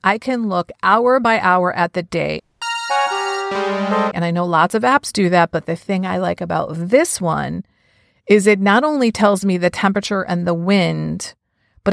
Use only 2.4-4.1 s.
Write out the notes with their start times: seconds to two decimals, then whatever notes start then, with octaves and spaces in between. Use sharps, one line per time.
2.62 A#5 F6
2.90 C#5 F#5 G#5
3.11 G4
3.51 G3 G#3
3.91 A4 C5 D#5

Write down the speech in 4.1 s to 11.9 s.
And I know lots of apps do that, but the thing I like about this one is it not only tells me the temperature and the wind, but